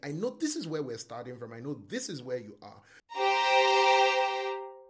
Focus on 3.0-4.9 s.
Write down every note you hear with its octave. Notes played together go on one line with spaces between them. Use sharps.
G4 C5 A#5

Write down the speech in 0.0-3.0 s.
I know this is where we're starting from. I know this is where you are.